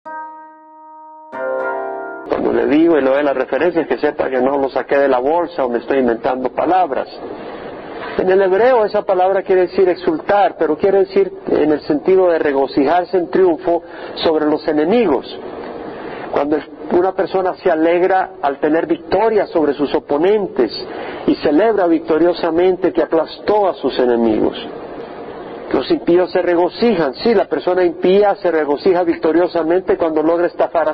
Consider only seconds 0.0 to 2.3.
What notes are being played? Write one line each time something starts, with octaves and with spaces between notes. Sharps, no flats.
D#4
C3 D4 A#4 C6
E4 F4 G4 A#4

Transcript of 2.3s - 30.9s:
Cuando le digo y le doy las referencias, que sepa que no lo saqué de la bolsa o me estoy inventando palabras. En el hebreo esa palabra quiere decir exultar, pero quiere decir en el sentido de regocijarse en triunfo sobre los enemigos. Cuando una persona se alegra al tener victoria sobre sus oponentes y celebra victoriosamente que aplastó a sus enemigos. Los impíos se regocijan, sí, la persona impía se regocija victoriosamente cuando logra estafar a